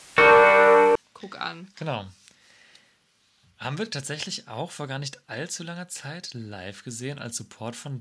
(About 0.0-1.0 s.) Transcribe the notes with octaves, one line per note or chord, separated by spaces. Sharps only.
G3 D4 F#4 A#4 C#6 E6 G6